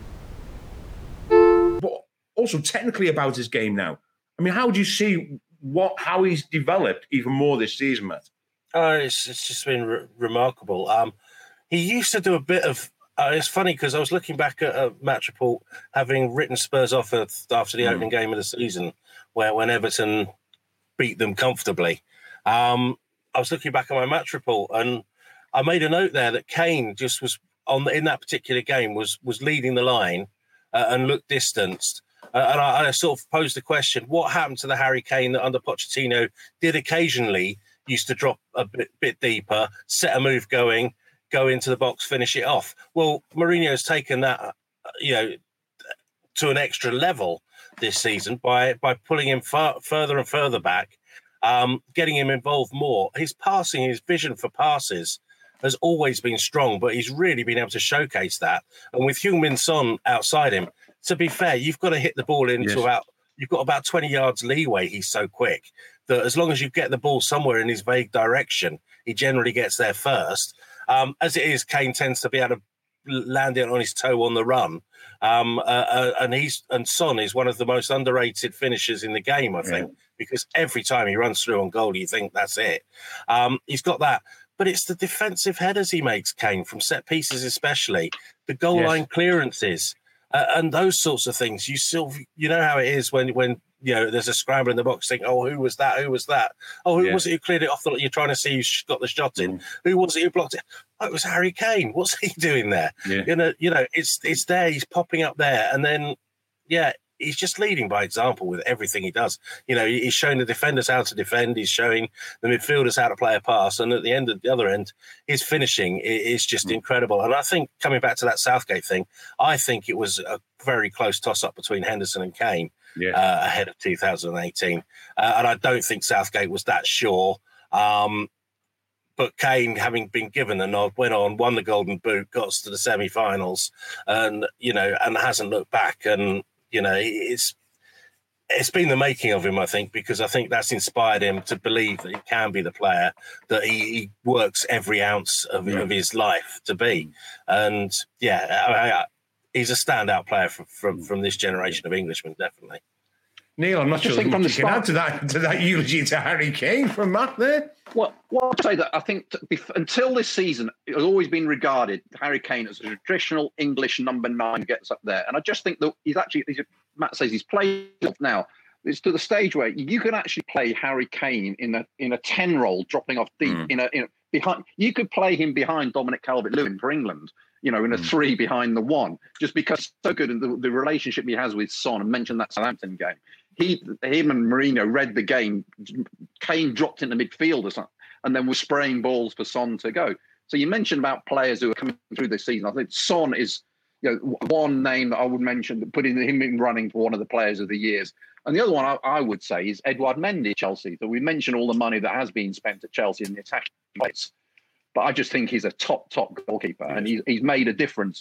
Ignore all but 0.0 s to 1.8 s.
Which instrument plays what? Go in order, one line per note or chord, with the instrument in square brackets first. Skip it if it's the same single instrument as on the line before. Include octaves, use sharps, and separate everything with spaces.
[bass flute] F4 [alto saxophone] A4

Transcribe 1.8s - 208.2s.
but also technically about his game now. I mean, how do you see what how he's developed even more this season, Matt? Oh, it's, it's just been re- remarkable. Um, he used to do a bit of uh, it's funny because I was looking back at a match report, having written Spurs off after the mm. opening game of the season, where when Everton beat them comfortably. Um, I was looking back at my match report, and I made a note there that Kane just was on in that particular game was was leading the line uh, and looked distanced. Uh, and I, I, sort of posed the question: What happened to the Harry Kane that under Pochettino did occasionally used to drop a bit, bit deeper, set a move going, go into the box, finish it off? Well, Mourinho's taken that, uh, you know, to an extra level this season by by pulling him far, further and further back, um, getting him involved more. His passing, his vision for passes has always been strong, but he's really been able to showcase that. And with Heung-min Son outside him, to be fair, you've got to hit the ball into yes. about you've got about 20 yards leeway. He's so quick that as long as you get the ball somewhere in his vague direction, he generally gets there first. Um, as it is, Kane tends to be able to landing on his toe on the run. Um, uh, uh, and he's and Son is one of the most underrated finishers in the game, I think, yeah. because every time he runs through on goal, you think that's it. Um, he's got that. But it's the defensive headers he makes, Kane, from set pieces, especially the goal yes. line clearances. Uh, and those sorts of things. You still, you know how it is when when you know there's a scramble in the box. Think, oh, who was that? Who was that? Oh, who yeah. was it who cleared it off? The, you're trying to see who got the shot in. Mm. Who was it who blocked it? Oh, it was Harry Kane. What's he doing there? Yeah. You know, you know, it's it's there. He's popping up there, and then yeah, he's just leading by example with everything he does. You know, he's showing the defenders how to defend. He's showing the midfielders how to play a pass, and at the end of the other end, his finishing is just mm. incredible. And I think coming back to that Southgate thing, I think it was a very close toss up between Henderson and Kane yeah. uh, ahead of 2018, uh, and I don't think Southgate was that sure. Um, but Kane, having been given a nod, went on, won the Golden Boot, got us to the semi-finals, and you know, and hasn't looked back. And you know, it's it's been the making of him, I think, because I think that's inspired him to believe that he can be the player that he, he works every ounce of, yeah. of, his life to be. And yeah, he's a standout player from, from, from this generation of Englishmen, definitely. Neil, I'm not sure from the start, to that to that eulogy to Harry Kane from Matt there. Well, well, I'll say that I think until this season, it has always been regarded Harry Kane as a traditional English number nine gets up there, and I just think that he's actually he's, Matt says he's played now. It's to the stage where you can actually play Harry Kane in a in a ten role, dropping off deep mm. in, a, in a behind. You could play him behind Dominic Calvert-Lewin for England you know, in a mm. three behind the one, just because so good and the, the relationship he has with Son. And mentioned that Southampton game he, him and Mourinho read the game. Kane dropped into midfield or something, and then was spraying balls for Son to go. So you mentioned about players who are coming through this season. I think Son is you know, one name that I would mention, putting him in running for one of the players of the years. And the other one I, I would say is Edouard Mendy, Chelsea. So we mentioned all the money that has been spent at Chelsea in the attacking place. But I just think he's a top, top goalkeeper, and he's, he's made a difference.